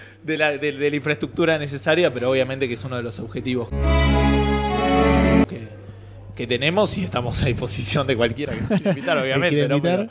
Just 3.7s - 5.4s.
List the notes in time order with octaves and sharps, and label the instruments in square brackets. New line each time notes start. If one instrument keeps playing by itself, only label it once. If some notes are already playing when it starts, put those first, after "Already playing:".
Already playing: [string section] C#2 C#3 G#3
E4
G#4
C#2 C#3 F#3 A3 F#4
D4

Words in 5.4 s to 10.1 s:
que, que tenemos y estamos a disposición de cualquiera que nos quiera invitar, obviamente. ¿no? invitar.